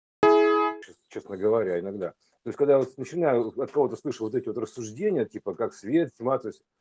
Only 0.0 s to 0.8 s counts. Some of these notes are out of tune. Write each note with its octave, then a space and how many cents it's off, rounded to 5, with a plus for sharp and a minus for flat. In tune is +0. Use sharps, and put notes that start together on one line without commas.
E4 +0 G#4 +20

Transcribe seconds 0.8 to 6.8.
честно говоря, иногда. То есть, когда я вот начинаю от кого-то слышу вот эти вот рассуждения, типа, как свет, тьма, то есть,